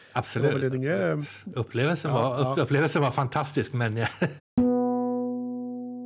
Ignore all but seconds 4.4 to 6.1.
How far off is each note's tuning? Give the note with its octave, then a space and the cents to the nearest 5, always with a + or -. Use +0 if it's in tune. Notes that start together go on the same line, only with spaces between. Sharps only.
B3 +0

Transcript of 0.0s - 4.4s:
Absolut. absolut. Upplevelsen, ja, var, ja. upplevelsen var fantastisk, men jag,